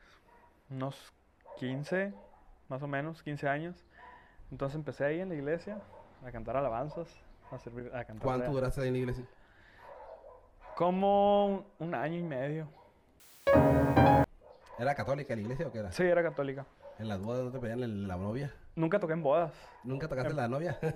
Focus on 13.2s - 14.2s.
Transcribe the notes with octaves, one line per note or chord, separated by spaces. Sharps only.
C#5
E1 D#2 C#3 D#5
E1 D#2 C#3 G5
G#5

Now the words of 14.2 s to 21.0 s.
¿Era católica la iglesia o qué era? Sí, era católica. ¿En las bodas no te pedían la novia? Nunca toqué en bodas. ¿Nunca tocaste la novia?